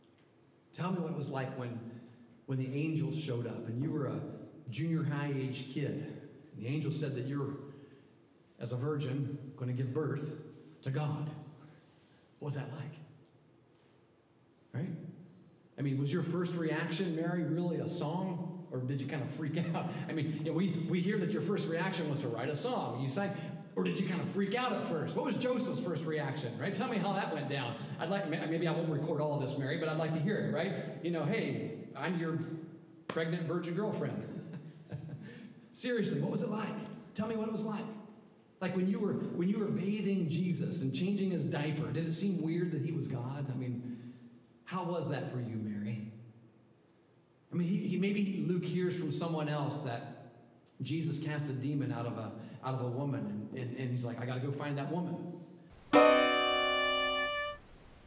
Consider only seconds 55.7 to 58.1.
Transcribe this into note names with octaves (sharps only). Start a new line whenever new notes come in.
C4 D4 F#4 B4 D5 D#5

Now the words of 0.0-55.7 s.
Tell me what it was like when, when the angels showed up and you were a junior high age kid. And the angel said that you're, as a virgin, going to give birth to God. What was that like? Right? I mean, was your first reaction, Mary, really a song? Or did you kind of freak out? I mean, you know, we, we hear that your first reaction was to write a song. You sang, or did you kind of freak out at first? What was Joseph's first reaction, right? Tell me how that went down. I'd like, maybe I won't record all of this, Mary, but I'd like to hear it, right? You know, hey, I'm your pregnant virgin girlfriend. Seriously, what was it like? Tell me what it was like. Like when you were when you were bathing Jesus and changing his diaper, did it seem weird that he was God? I mean, how was that for you, Mary? I mean, he, he maybe Luke hears from someone else that Jesus cast a demon out of a out of a woman, and, and, and he's like, I got to go find that woman.